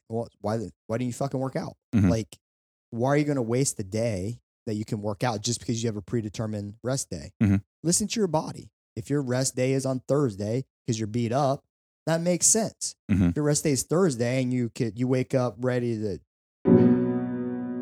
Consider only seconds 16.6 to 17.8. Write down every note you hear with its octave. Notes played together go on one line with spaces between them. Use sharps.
B2 F#3 B3